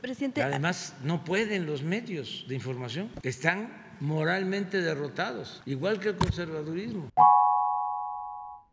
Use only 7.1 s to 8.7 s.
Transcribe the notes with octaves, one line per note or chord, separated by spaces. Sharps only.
F#5 G#5 B5 C#6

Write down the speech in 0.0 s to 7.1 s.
Presidente, Además no pueden los medios de información, están moralmente derrotados, igual que el conservadurismo,